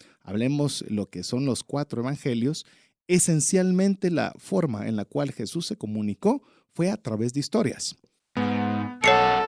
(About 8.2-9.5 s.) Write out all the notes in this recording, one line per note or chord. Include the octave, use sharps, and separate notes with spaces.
G#2 B3
B1 A4 A#4 C#5 F#5 C7 C#7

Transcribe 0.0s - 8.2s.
hablemos lo que son los cuatro evangelios, esencialmente la forma en la cual Jesús se comunicó fue a través de historias.